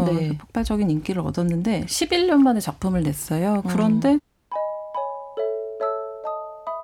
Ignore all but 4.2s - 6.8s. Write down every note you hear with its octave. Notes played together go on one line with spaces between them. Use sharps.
D#5 G#5 B5
C#5 G#5 B5
A4 C#5 E5
A4 C#5 E5 A5 E6
D#5 A5 D#6
E5 B5 D#6